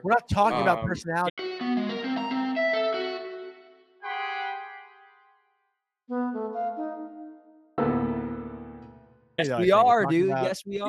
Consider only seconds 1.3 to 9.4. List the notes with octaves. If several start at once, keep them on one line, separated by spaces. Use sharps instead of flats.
F#4
B3
G#3
A#4
C4
A#5
C4
E5
A4
F#4
G4 G#4 F#5 G5 B5 C6
B3
A3
F5
D#4
D2 A2 A#3 B3 A4 E6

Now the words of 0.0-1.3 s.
We're not talking about Um, personality.